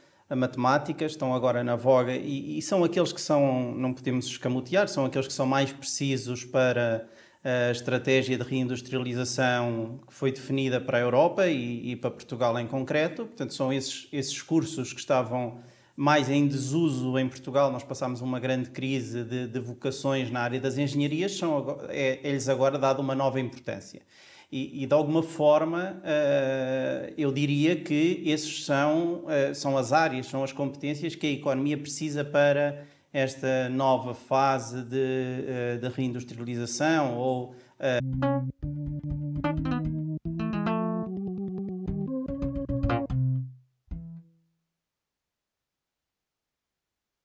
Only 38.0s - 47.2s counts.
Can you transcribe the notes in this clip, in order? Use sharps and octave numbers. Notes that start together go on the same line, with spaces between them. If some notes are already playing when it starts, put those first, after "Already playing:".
Already playing: C3
C4
C#4
D3 D4
D4
D3
D4
C#4
D#3 D4
C#4
C4
B3
A#3
E3 A#3
A3
E3 G#3
F3 A3
F#3
G3
F#3
G3
F#3
G3
F#3
D#3 G3
C4
D3 C#4
C#3
C#3
B2 C#4
A2
A#2
C3
E3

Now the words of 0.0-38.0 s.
a matemática, estão agora na voga e, e, são aqueles que são, não podemos escamotear, são aqueles que são mais precisos para a estratégia de reindustrialização que foi definida para a Europa e, e para Portugal em concreto. Portanto, são esses, esses cursos que estavam mais em desuso em Portugal, nós passamos uma grande crise de, de vocações na área das engenharias, são, é-lhes agora dado uma nova importância. E, e de alguma forma, uh, eu diria que esses são, uh, são as áreas, são as competências que a economia precisa para esta nova fase de, uh, de reindustrialização ou